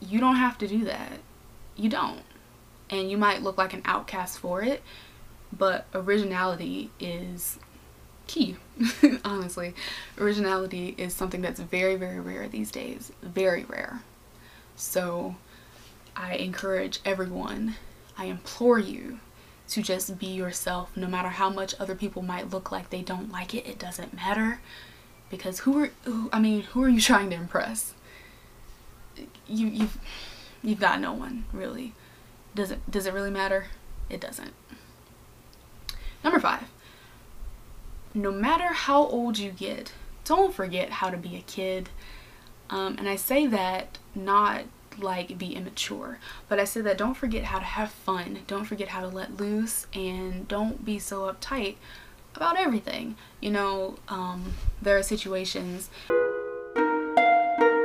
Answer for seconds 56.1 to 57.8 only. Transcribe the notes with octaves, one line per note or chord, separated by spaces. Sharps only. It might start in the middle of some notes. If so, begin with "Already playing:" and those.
Already playing: F4 G#4 B4
D#4 A#4
F5
D#4 A#4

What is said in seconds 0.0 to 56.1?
You don't have to do that. You don't. And you might look like an outcast for it, but originality is key, honestly. Originality is something that's very, very rare these days. Very rare. So I encourage everyone, I implore you to just be yourself no matter how much other people might look like they don't like it. It doesn't matter because who are who, I mean, who are you trying to impress? You you've you've got no one, really. Does it does it really matter? It doesn't. Number 5 no matter how old you get, don't forget how to be a kid. Um, and I say that not like be immature, but I say that don't forget how to have fun. Don't forget how to let loose and don't be so uptight about everything. You know, um, there are situations